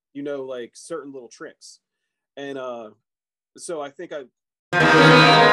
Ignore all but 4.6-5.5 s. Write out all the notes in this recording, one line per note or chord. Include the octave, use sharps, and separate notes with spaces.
F3
D#2 D#3
C#4
B3
A#3
G#3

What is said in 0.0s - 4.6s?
you know like certain little tricks. And uh so I think I